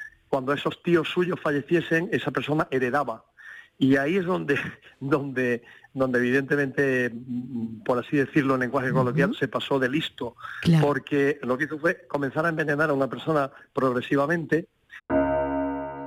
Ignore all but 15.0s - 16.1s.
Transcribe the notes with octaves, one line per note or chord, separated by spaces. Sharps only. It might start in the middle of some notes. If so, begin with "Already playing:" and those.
C#2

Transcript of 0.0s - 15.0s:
Cuando esos tíos suyos falleciesen, esa persona heredaba. Y ahí es donde, donde, donde evidentemente, mm, por así decirlo en lenguaje coloquial, se pasó de listo. Porque lo que hizo fue comenzar a envenenar a una persona progresivamente